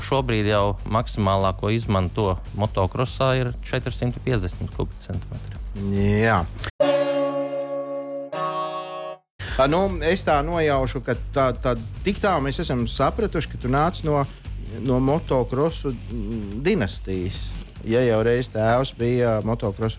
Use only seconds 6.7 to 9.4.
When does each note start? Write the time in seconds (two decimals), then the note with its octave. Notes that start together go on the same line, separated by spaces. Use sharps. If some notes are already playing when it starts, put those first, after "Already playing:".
6.80 C#3 C#4 F4
8.32 D#3 F#3